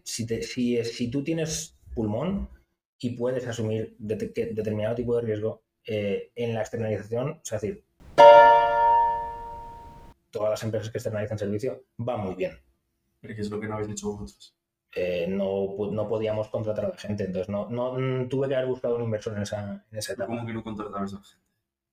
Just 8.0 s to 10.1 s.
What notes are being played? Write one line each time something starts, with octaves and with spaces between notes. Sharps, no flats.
A#4 D5 F5 A#5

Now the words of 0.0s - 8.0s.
Si, te, si, si tú tienes pulmón y puedes asumir determinado tipo de riesgo, eh, en la externalización, es decir,